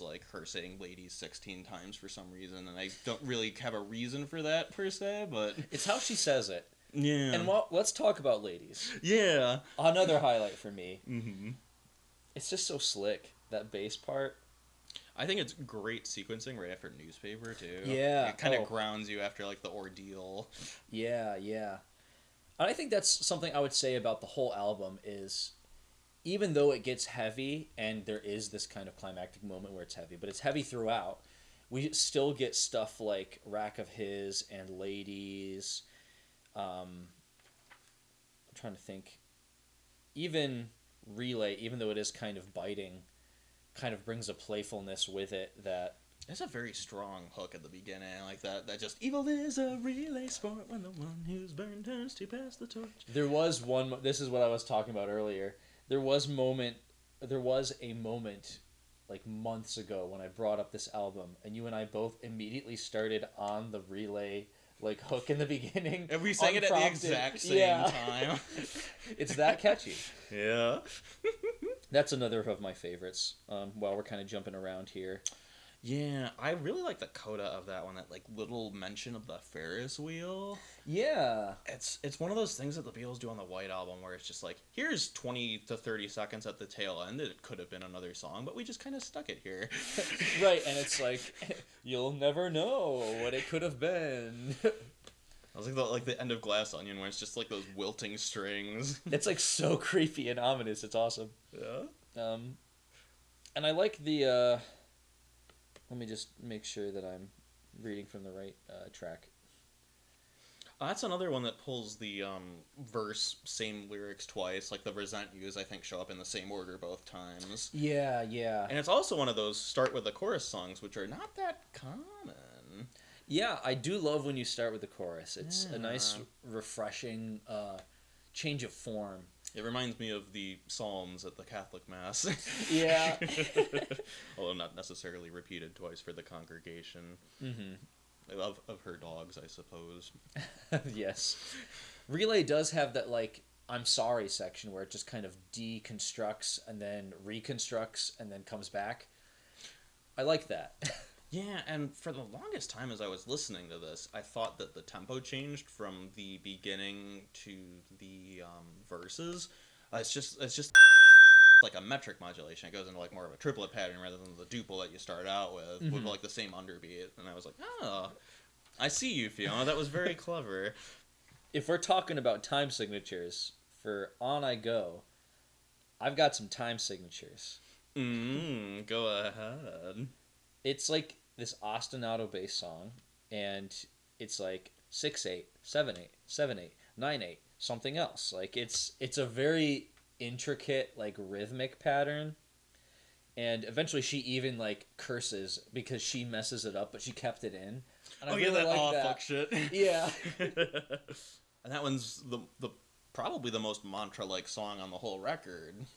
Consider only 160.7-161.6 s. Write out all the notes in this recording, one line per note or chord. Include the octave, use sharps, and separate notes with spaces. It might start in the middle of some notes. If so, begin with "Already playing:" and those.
G6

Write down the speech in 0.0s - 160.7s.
like her saying "ladies" sixteen times for some reason and I don't really have a reason for that per se, but It's how she says it. yeah, And well, let's talk about ladies. yeah, Another highlight for me. hmm It's just so slick that bass part. I think it's great sequencing right after newspaper too. Yeah, it kind of oh. grounds you after like the ordeal. Yeah, yeah. And I think that's something I would say about the whole album is even though it gets heavy and there is this kind of climactic moment where it's heavy, but it's heavy throughout, we still get stuff like Rack of His and Ladies. Um, I'm trying to think. Even Relay, even though it is kind of biting, kind of brings a playfulness with it that There's a very strong hook at the beginning, like that. That just evil is a relay sport when the one who's burned turns to pass the torch. There was one. This is what I was talking about earlier. There was moment. There was a moment, like months ago, when I brought up this album, and you and I both immediately started on the relay, like hook in the beginning. And we sang it at the exact same Yeah. time. it's that catchy. yeah. That's another of my favorites. Um, while we're kind of jumping around here. Yeah, I really like the coda of that one. That like little mention of the Ferris wheel. Yeah. It's it's one of those things that the Beatles do on the White Album where it's just like here's twenty to thirty seconds at the tail end. It could have been another song, but we just kind of stuck it here. right, and it's like you'll never know what it could have been. I was like the like the end of Glass Onion where it's just like those wilting strings. it's like so creepy and ominous. It's awesome. Yeah. Um, and I like the. Uh, let me just make sure that I'm reading from the right uh, track. Uh, that's another one that pulls the um, verse same lyrics twice. Like the resent yous, I think, show up in the same order both times. Yeah, yeah, And it's also one of those start with the chorus songs, which are not that common. Yeah. I do love when you start with the chorus. It's a nice, refreshing uh, change of form. It reminds me of the Psalms at the Catholic Mass. Yeah. Although not necessarily repeated twice for the congregation. hmm Of, of her dogs, I suppose. yes. Relay does have that like I'm sorry section where it just kind of deconstructs and then reconstructs and then comes back. I like that. Yeah, and for the longest time as I was listening to this, I thought that the tempo changed from the beginning to the um, verses. Uh, it's just it's just